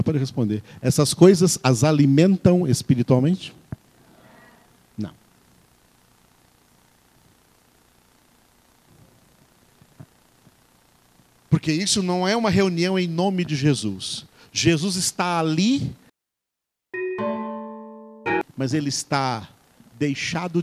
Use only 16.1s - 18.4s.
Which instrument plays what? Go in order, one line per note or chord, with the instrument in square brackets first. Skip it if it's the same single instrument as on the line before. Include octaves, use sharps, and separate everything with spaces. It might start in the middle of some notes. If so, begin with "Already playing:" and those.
[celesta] F#4 A#6 D#7
[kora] A3 [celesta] D5 C6
[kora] E3 F#3 A#4 [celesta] G#5 D7 D#7